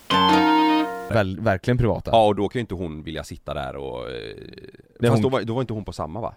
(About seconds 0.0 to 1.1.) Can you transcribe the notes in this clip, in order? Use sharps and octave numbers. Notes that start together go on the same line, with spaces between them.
F#2 A5 C6
D#4 F4 A#4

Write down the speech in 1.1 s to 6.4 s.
väl, verkligen privata. Ja och då kan ju inte hon vilja sitta där och... eh, Det är Fast hon- då, var, då var inte hon på samma va?